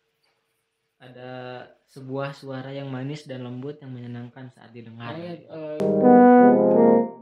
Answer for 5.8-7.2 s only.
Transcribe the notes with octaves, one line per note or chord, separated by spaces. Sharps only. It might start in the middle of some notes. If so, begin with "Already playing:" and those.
Already playing: G#2 D#3 G3
B3
C3 F3 G#3
A#3